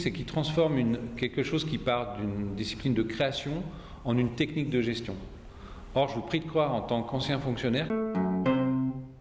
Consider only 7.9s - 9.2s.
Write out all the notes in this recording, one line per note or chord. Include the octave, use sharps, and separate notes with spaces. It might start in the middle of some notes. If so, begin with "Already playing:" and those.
Already playing: A3
F#2
C3 C5